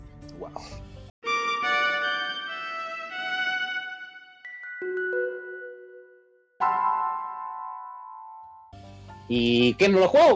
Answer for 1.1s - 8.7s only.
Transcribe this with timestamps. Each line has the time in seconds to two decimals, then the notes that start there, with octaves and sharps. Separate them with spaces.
1.24 A#4 D6
1.63 D5 F#5
2.04 G6
2.49 E5
3.12 F#5
4.45 B6
4.63 F#6
4.82 F#4
4.97 F#6
5.13 B4
6.60 F#5 A5 B5 C6 E6